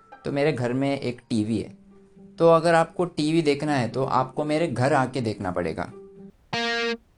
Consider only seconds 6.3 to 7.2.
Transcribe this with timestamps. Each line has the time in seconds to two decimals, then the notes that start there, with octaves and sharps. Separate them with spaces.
6.54 A#3